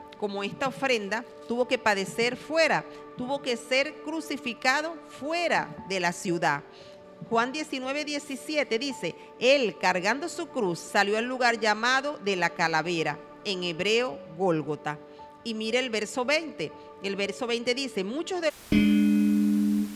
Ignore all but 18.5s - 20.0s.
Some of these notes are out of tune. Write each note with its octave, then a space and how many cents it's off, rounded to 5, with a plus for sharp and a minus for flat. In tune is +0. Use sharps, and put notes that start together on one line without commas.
G#3 +10 D4 +0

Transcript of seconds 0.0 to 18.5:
como esta ofrenda, tuvo que padecer fuera, tuvo que ser crucificado fuera de la ciudad. Juan 19, 17 dice, Él cargando su cruz salió al lugar llamado de la calavera, en hebreo Gólgota. Y mire el verso 20. El verso 20 dice, muchos de